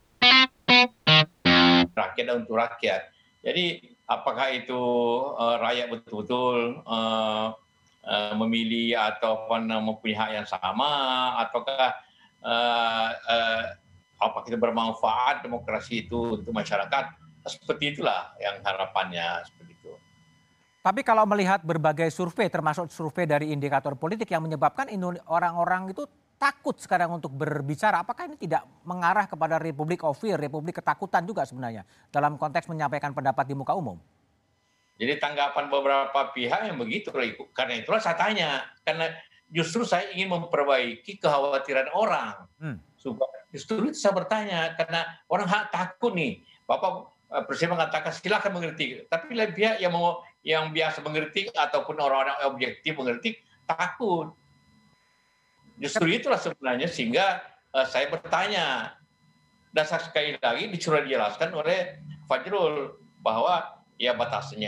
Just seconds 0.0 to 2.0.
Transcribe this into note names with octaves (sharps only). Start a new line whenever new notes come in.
B3
C4
B3
D#3
F2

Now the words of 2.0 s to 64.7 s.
rakyat dan untuk rakyat. Jadi apakah itu eh, rakyat betul-betul eh, eh, memilih ataupun eh, mempunyai hak yang sama ataukah eh, eh, apa kita bermanfaat demokrasi itu untuk masyarakat seperti itulah yang harapannya seperti itu. Tapi kalau melihat berbagai survei, termasuk survei dari indikator politik yang menyebabkan orang-orang itu takut sekarang untuk berbicara, apakah ini tidak mengarah kepada Republik of Fear, Republik ketakutan juga sebenarnya dalam konteks menyampaikan pendapat di muka umum? Jadi tanggapan beberapa pihak yang begitu, karena itulah saya tanya, karena justru saya ingin memperbaiki kekhawatiran orang. Hmm. Justru itu saya bertanya, karena orang hak takut nih, Bapak eh, Presiden mengatakan silakan mengkritik, tapi lain pihak yang mau yang biasa mengerti ataupun orang-orang objektif mengerti takut. Justru itulah sebenarnya sehingga uh, saya bertanya dan sekali lagi disuruh dijelaskan oleh Fajrul bahwa ya batasnya